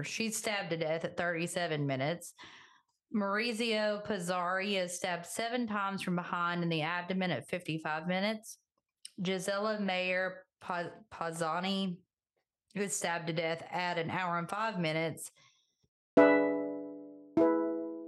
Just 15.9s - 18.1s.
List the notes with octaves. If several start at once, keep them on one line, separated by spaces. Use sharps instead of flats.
D4 G#4 B4 E5
E4 G#4 B4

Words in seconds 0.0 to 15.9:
She's stabbed to death at 37 minutes. Maurizio Pizzari is stabbed seven times from behind in the abdomen at 55 minutes. Gisela Mayer Pa- Pazzani is stabbed to death at an hour and five minutes.